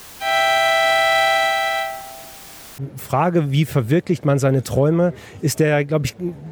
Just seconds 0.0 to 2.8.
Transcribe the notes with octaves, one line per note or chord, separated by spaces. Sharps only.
E5 G5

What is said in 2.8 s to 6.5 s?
Frage, wie verwirklicht man seine Träume, ist der, glaube ich,